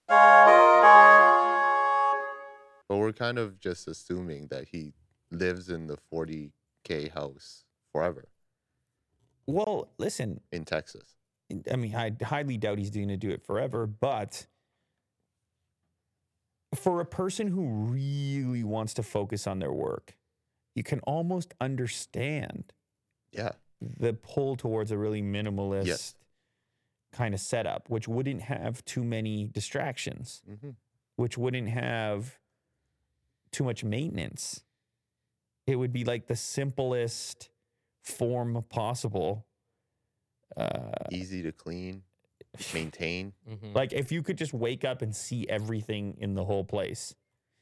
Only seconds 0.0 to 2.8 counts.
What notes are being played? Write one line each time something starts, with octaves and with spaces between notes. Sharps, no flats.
G#3 C#5 F5
F4 A#4 D#5
G#3 G#4 C#5
F4